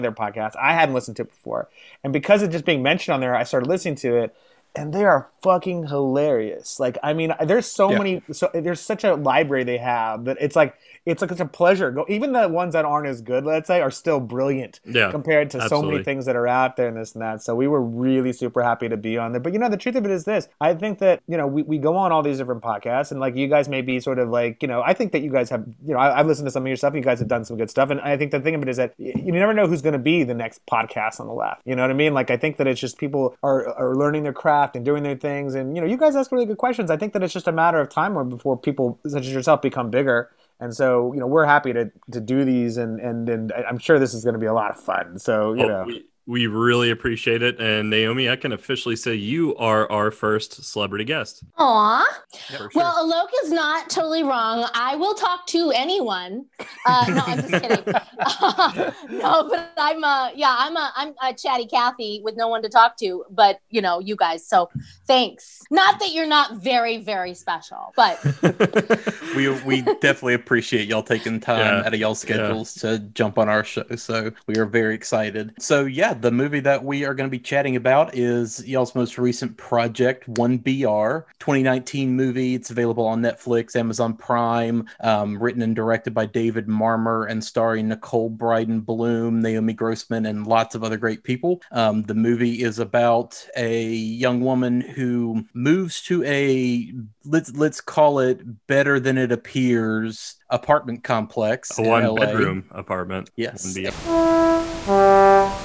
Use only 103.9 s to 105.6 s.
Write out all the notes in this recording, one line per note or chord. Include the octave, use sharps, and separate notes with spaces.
E4
G3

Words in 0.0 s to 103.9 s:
their podcast. I hadn't listened to it before. And because of just being mentioned on there, I started listening to it. And they are fucking hilarious. Like, I mean, there's so Yeah. many. So there's such a library they have that it's like it's like it's a pleasure. Go even the ones that aren't as good, let's say, are still brilliant Yeah, compared to so many things that are out there and this and that. So we were really super happy to be on there. But you know, the truth of it is this: I think that you know we, we go on all these different podcasts, and like you guys may be sort of like you know I think that you guys have you know I, I've listened to some of your stuff. You guys have done some good stuff, and I think the thing of it is that you never know who's going to be the next podcast on the left. You know what I mean? Like I think that it's just people are are learning their craft and doing their things, and you know you guys ask really good questions. I think that it's just a matter of time before people such as yourself become bigger. And so, you know, we're happy to, to do these, and, and, and I'm sure this is going to be a lot of fun. So, you Oh, know, we, we really appreciate it. And Naomi, I can officially say you are our first celebrity guest. Aw. For sure. Well, Alok is not totally wrong. I will talk to anyone. Uh, no, I'm just kidding. no, but I'm a, yeah, I'm a I'm a chatty Kathy with no one to talk to, but you know, you guys. So thanks. Not that you're not very, very special, but we we definitely appreciate y'all taking time Yeah, out of y'all's schedules to jump on our show. So we are very excited. So yeah, the movie that we are going to be chatting about is y'all's most recent project, One BR, 2019 movie. It's available on Netflix, Amazon Prime. Um, written and directed by David Marmor and starring Nicole Brydon Bloom, Naomi Grossman, and lots of other great people. Um, the movie is about a young woman who moves to a let's let's call it better than it appears apartment complex A one bedroom apartment. Yes, One BR,